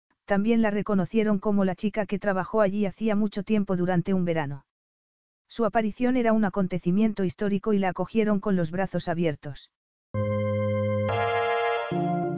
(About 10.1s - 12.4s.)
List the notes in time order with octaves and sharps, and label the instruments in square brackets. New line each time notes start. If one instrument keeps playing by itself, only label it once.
[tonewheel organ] G#2 C5
A#4 D5 E5 F5 G#5 C6
D3 F3 F4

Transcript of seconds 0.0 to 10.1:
también la reconocieron como la chica que trabajó allí hacía mucho tiempo durante un verano. Su aparición era un acontecimiento histórico y la acogieron con los brazos abiertos.